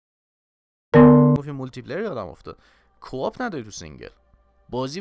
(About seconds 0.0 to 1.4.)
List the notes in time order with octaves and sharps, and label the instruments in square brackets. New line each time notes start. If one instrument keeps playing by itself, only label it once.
[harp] D3 C6 [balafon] B3 A#4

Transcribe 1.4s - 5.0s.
گفتی multiplayer یادم افتاد. co-op نداری تو single. بازی